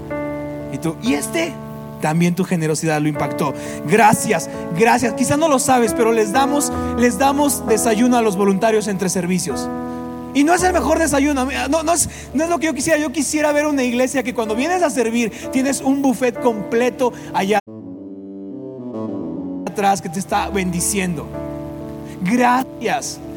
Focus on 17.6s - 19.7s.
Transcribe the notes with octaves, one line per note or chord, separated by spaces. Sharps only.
A2
F#2
G2
C3
B2
A2
G2
E2
F#2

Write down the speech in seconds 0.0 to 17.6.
Y tú, ¿y este? También tu generosidad lo impactó. Gracias, gracias. Quizás no lo sabes, pero les damos, les damos desayuno a los voluntarios entre servicios. Y no es el mejor desayuno. No, es, no es lo que yo quisiera. Yo quisiera ver una iglesia que cuando vienes a servir tienes un buffet completo allá